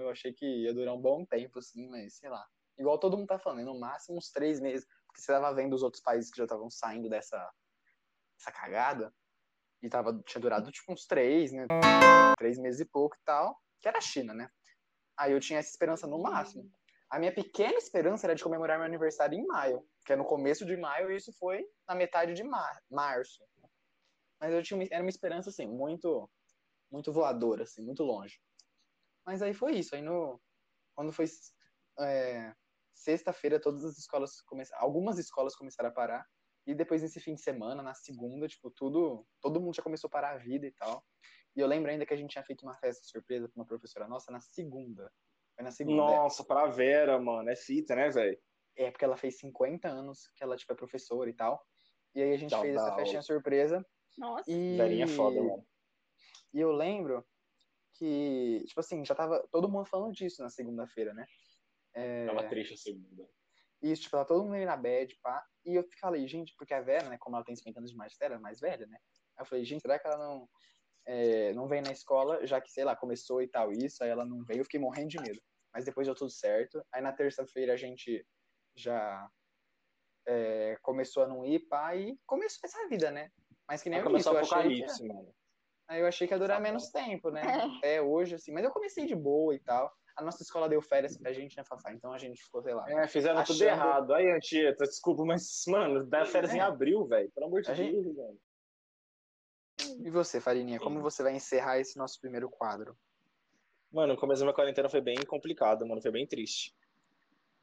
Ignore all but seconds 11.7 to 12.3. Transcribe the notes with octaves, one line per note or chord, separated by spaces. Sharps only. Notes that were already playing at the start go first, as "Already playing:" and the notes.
Already playing: E3
A3 C#4 A4
C5